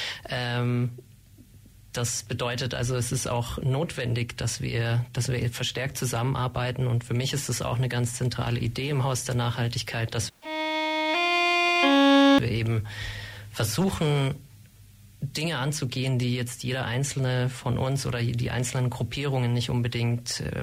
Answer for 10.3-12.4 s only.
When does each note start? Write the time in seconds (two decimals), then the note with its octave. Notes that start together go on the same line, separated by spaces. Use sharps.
10.45 D#4
11.13 F4
11.82 C#4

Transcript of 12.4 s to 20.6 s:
wir eben versuchen, Dinge anzugehen, die jetzt jeder einzelne von uns oder die einzelnen Gruppierungen nicht unbedingt äh,